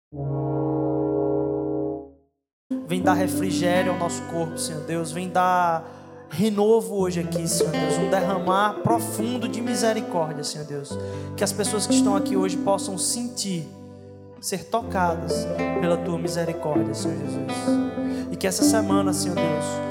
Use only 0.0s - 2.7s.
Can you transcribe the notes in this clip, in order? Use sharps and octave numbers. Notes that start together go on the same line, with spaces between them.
D#2 C#3